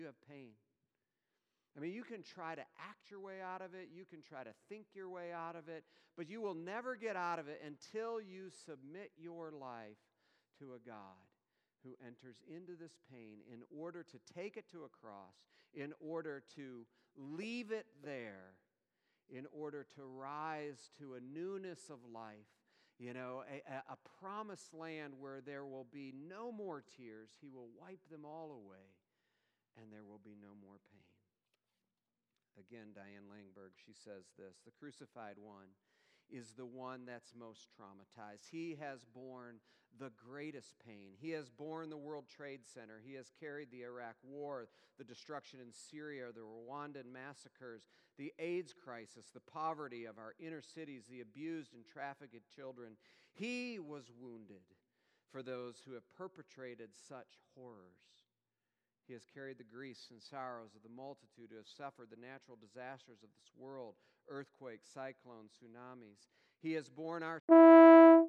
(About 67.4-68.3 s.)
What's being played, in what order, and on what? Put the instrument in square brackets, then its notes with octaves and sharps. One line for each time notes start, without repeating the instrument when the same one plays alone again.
[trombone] E4